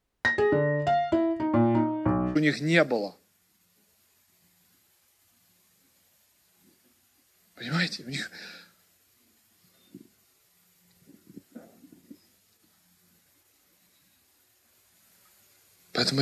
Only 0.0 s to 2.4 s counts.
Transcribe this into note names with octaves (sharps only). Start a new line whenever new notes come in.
A#6
G#4
D3
F5
E4
D#4
A#2
D#4
B1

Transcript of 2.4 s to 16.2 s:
у них не было. Понимаете, у них Поэтому